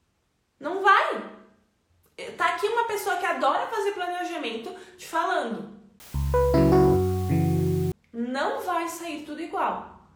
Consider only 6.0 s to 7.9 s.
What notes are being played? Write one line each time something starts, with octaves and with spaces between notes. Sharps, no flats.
C#2
B4
C#3 F#3 E4
F#4
F#2
C#3 E3